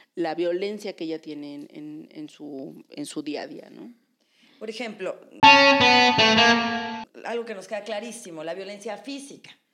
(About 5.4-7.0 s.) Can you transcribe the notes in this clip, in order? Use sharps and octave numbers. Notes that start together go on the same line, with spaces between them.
C#4 A5
B3
A3
A#3